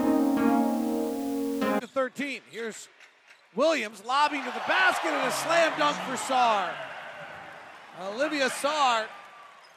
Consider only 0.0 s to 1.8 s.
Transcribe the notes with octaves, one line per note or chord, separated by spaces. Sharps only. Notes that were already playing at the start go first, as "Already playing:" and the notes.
Already playing: A#3 C4 C#4 D#4
A#3 C#4
G#3 C4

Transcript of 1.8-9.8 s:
to 13. Here's Williams lobbing to the basket and a slam dunk for Sarr. Olivier Sarr.